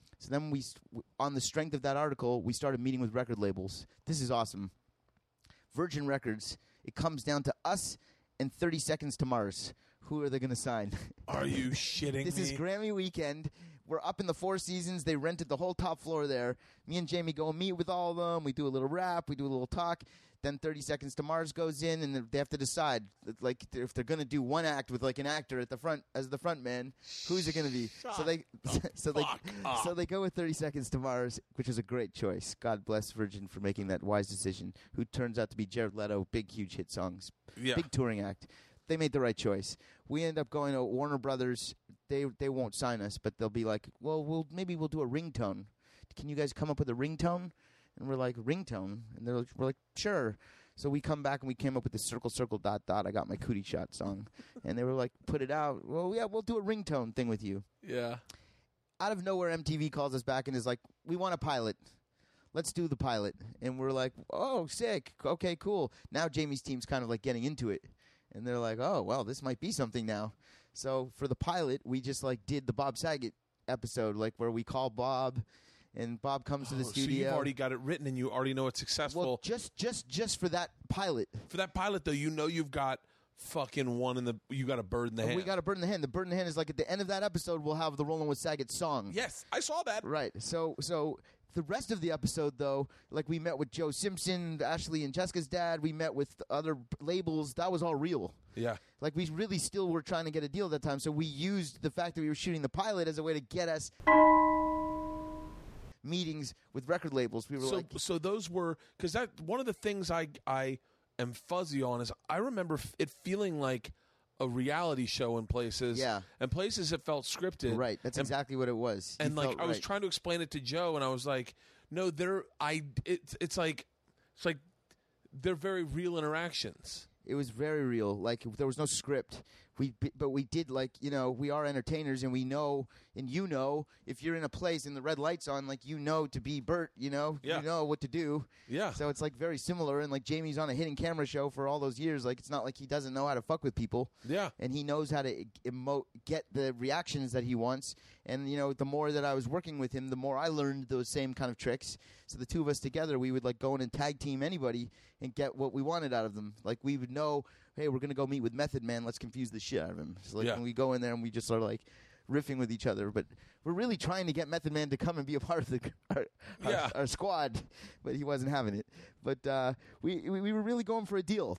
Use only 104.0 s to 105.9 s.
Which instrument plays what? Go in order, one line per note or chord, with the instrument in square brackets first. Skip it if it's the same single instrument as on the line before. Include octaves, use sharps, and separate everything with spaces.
[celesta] D#4 D#5 B5 C6 B6